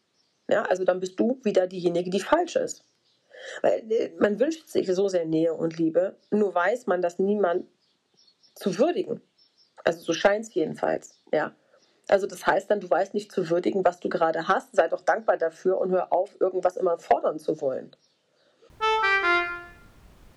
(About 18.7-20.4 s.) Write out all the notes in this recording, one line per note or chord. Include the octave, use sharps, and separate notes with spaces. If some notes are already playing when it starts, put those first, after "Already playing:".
A4
G4
F4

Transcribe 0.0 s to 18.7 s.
Ja, also dann bist du wieder diejenige, die falsch ist. Weil äh, man wünscht sich so sehr Nähe und Liebe, nur weiß man das niemand zu würdigen. Also so scheint es jedenfalls, ja. Also das heißt dann, du weißt nicht zu würdigen, was du gerade hast. Sei doch dankbar dafür und hör auf, irgendwas immer fordern zu wollen.